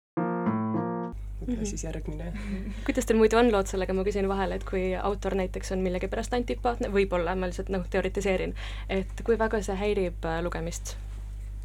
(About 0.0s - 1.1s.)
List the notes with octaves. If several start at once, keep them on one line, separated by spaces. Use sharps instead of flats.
F3 A#3
A2
F3 A#3